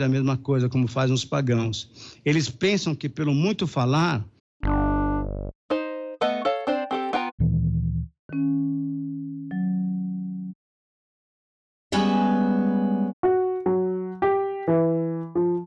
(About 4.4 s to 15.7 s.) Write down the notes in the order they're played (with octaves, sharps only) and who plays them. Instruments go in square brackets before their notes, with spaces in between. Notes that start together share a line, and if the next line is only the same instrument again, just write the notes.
[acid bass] G1 [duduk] D4
[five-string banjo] D#4 C5
A3 B3 A4 D#5
A4 C#5 F5
C4 D4 C5
C4 G4 A4
B3 F4 G5 A#5
[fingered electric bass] D2 A#2 D#3 E3
[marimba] D#3 C#4
F#3
[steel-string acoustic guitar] G3 G#3 B3 C#4 B4 E5
[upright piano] F#4
F#3
G4
E3
F3